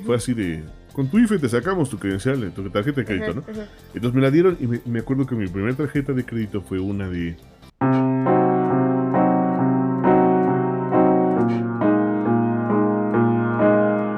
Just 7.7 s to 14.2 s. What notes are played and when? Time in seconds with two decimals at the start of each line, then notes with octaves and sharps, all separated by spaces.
7.81 C3
8.26 F#3 C4 D#4 F#4
8.70 C3
9.14 F#3 C4 D#4 F#4
9.59 C3
10.04 F#3 C4 D#4 F#4
10.47 C3
10.92 F#3 C4 D#4 F#4
11.36 A#2
11.81 G#3 D#4
12.25 A#2
12.70 G#3 D#4
13.14 A#2
13.59 G#3 D#4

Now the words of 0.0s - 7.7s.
Fue así de, con tu IFE te sacamos tu credencial, de tu tarjeta de crédito, Ajá, ¿no? ajá. Entonces me la dieron y me, me acuerdo que mi primera tarjeta de crédito fue una de,